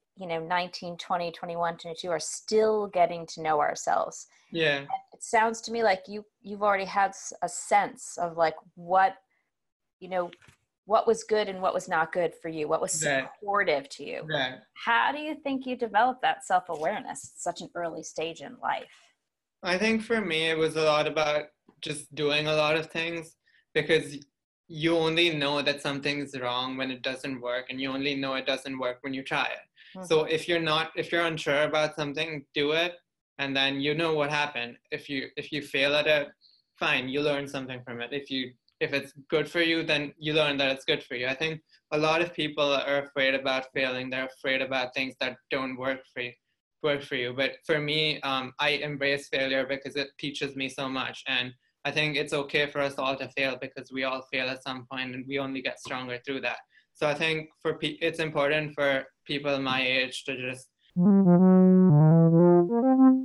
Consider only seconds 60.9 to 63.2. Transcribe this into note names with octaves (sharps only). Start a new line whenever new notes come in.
F3
G#3
G3
F3
F#3
D3
D#3
E3
E3
F3
A#3
C4
C4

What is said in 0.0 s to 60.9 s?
you know 19 20 21 22 are still getting to know ourselves. Yeah. And it sounds to me like you you've already had a sense of like what you know what was good and what was not good for you what was supportive to you. How do you think you developed that self-awareness at such an early stage in life? I think for me it was a lot about just doing a lot of things because you only know that something's wrong when it doesn't work and you only know it doesn't work when you try it mm-hmm. so if you're not if you're unsure about something do it and then you know what happened. If you if you fail at it fine you learn something from it. If you if it's good for you then you learn that it's good for you. I think a lot of people are afraid about failing. They're afraid about things that don't work for you work for you. But for me um, i embrace failure because it teaches me so much. And I think it's okay for us all to fail because we all fail at some point and we only get stronger through that. So I think for pe- it's important for people my age to just